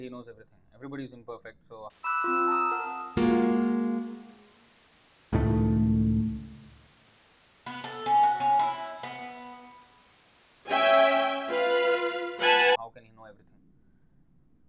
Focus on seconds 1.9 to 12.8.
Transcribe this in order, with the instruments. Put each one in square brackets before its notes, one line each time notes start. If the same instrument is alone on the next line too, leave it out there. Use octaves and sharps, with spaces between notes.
[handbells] B5 D6 F#6 [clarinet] E6
[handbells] C4 F4
A5 A#5 D#6
A#4 F#5 F6
[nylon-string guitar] G#3 A#3 F4 F#4
[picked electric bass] C#2 A2 D#3 A3
[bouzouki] B3
A4
C#4
F#4
C#4
E4
B3
[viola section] C#4 E5 G5 G#5
F4 B4 F5
B4 F#5 G#5 A5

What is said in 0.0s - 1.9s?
he knows everything? Everybody is imperfect, so